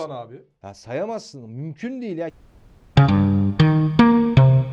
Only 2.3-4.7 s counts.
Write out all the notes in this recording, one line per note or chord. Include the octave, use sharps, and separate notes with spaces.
C#3
G2
D#3
A#3
C3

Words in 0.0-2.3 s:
Özhan abi. Ya sayamazsın. Mümkün değil ya.